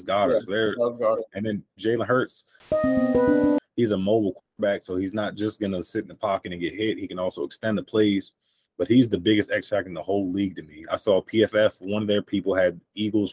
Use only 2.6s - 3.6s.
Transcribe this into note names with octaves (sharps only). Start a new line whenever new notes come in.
D#5
C4
B3
B4
D4
D4